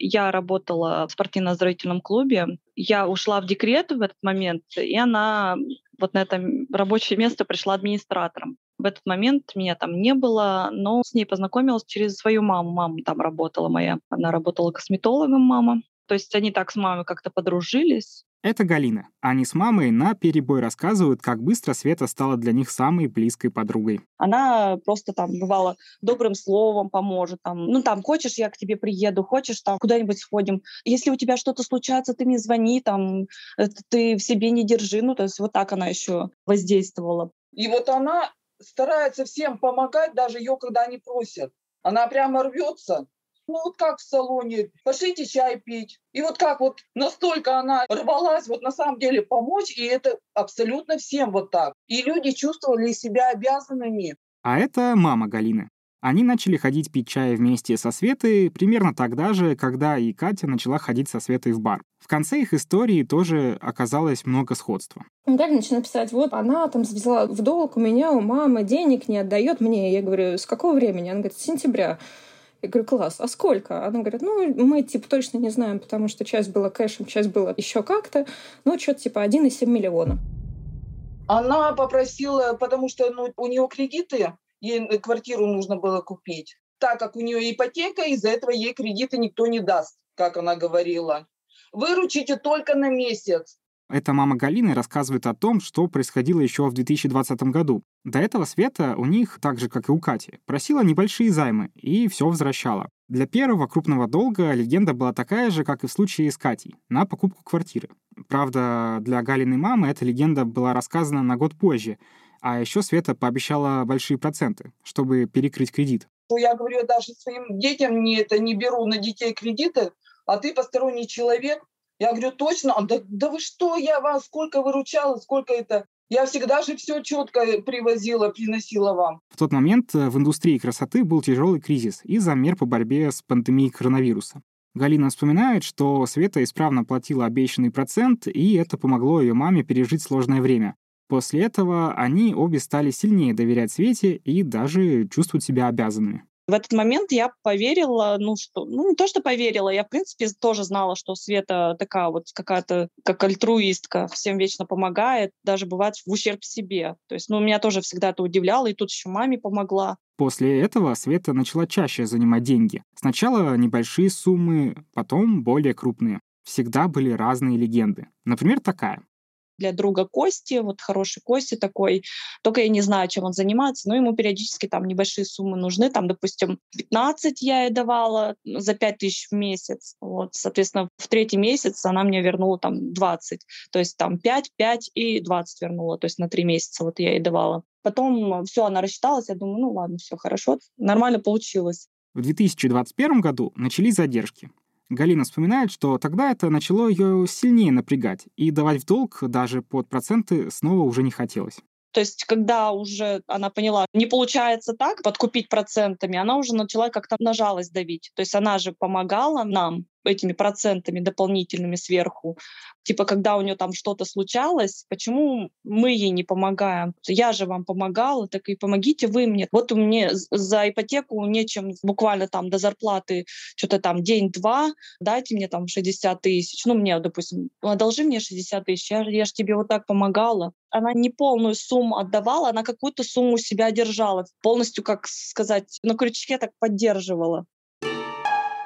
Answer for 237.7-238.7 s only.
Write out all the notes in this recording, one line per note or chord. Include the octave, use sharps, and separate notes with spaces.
A4 D5 A#5
G#5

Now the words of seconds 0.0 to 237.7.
Я работала в спортивно-оздоровительном клубе. Я ушла в декрет в этот момент, и она вот на это рабочее место пришла администратором. В этот момент меня там не было, но с ней познакомилась через свою маму. Мама там работала моя. Она работала косметологом, мама. То есть они так с мамой как-то подружились. Это Галина. Они с мамой на перебой рассказывают, как быстро Света стала для них самой близкой подругой. Она просто там бывала добрым словом поможет. Там, ну там, хочешь, я к тебе приеду, хочешь, там куда-нибудь сходим. Если у тебя что-то случается, ты мне звони, там, это ты в себе не держи. Ну, то есть вот так она еще воздействовала. И вот она старается всем помогать, даже ее, когда они просят. Она прямо рвется ну вот как в салоне, пошлите чай пить. И вот как вот настолько она рвалась вот на самом деле помочь, и это абсолютно всем вот так. И люди чувствовали себя обязанными. А это мама Галины. Они начали ходить пить чай вместе со Светой примерно тогда же, когда и Катя начала ходить со Светой в бар. В конце их истории тоже оказалось много сходства. Далее начинает писать, вот она там взяла в долг у меня, у мамы, денег не отдает мне. Я говорю, с какого времени? Она говорит, с сентября. Я говорю, класс, а сколько? Она говорит, ну, мы, типа, точно не знаем, потому что часть была кэшем, часть была еще как-то, ну, что-то типа 1,7 миллиона. Она попросила, потому что ну, у нее кредиты, ей квартиру нужно было купить. Так как у нее ипотека, из-за этого ей кредиты никто не даст, как она говорила. Выручите только на месяц. Эта мама Галины рассказывает о том, что происходило еще в 2020 году. До этого Света у них, так же как и у Кати, просила небольшие займы и все возвращала. Для первого крупного долга легенда была такая же, как и в случае с Катей, на покупку квартиры. Правда, для Галиной мамы эта легенда была рассказана на год позже, а еще Света пообещала большие проценты, чтобы перекрыть кредит. Я говорю, даже своим детям не, это, не беру на детей кредиты, а ты посторонний человек, я говорю, точно? Он, да, да вы что, я вас сколько выручала, сколько это? Я всегда же все четко привозила, приносила вам. В тот момент э, в индустрии красоты был тяжелый кризис из-за мер по борьбе с пандемией коронавируса. Галина вспоминает, что Света исправно платила обещанный процент, и это помогло ее маме пережить сложное время. После этого они обе стали сильнее доверять Свете и даже чувствовать себя обязанными. В этот момент я поверила, ну что, ну не то, что поверила, я, в принципе, тоже знала, что Света такая вот какая-то, как альтруистка, всем вечно помогает, даже бывает в ущерб себе. То есть, ну, меня тоже всегда это удивляло, и тут еще маме помогла. После этого Света начала чаще занимать деньги. Сначала небольшие суммы, потом более крупные. Всегда были разные легенды. Например, такая для друга Кости, вот хороший Кости такой, только я не знаю, чем он занимается, но ему периодически там небольшие суммы нужны, там, допустим, 15 я ей давала за 5 тысяч в месяц, вот, соответственно, в третий месяц она мне вернула там 20, то есть там 5, 5 и 20 вернула, то есть на 3 месяца вот я ей давала. Потом все, она рассчиталась, я думаю, ну ладно, все хорошо, нормально получилось. В 2021 году начались задержки. Галина вспоминает, что тогда это начало ее сильнее напрягать, и давать в долг даже под проценты снова уже не хотелось. То есть, когда уже она поняла, не получается так, подкупить процентами, она уже начала как-то на жалость давить. То есть она же помогала нам этими процентами дополнительными сверху. Типа, когда у нее там что-то случалось, почему мы ей не помогаем? Я же вам помогала, так и помогите вы мне. Вот у меня за ипотеку нечем буквально там до зарплаты что-то там день-два, дайте мне там 60 тысяч. Ну, мне, допустим, одолжи мне 60 тысяч, я, я же тебе вот так помогала. Она не полную сумму отдавала, она какую-то сумму себя держала. Полностью, как сказать, на крючке так поддерживала.